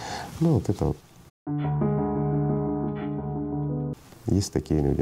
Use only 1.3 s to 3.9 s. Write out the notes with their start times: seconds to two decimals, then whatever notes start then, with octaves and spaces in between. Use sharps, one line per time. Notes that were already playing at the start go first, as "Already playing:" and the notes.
1.47 D3
1.64 D2
1.81 G#3
1.98 D2
2.15 D3
2.32 D3
2.49 G#3
2.67 D3
2.83 G#3
3.01 D3
3.18 D2
3.35 D3
3.52 D2
3.69 B3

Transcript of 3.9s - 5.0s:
Есть такие люди.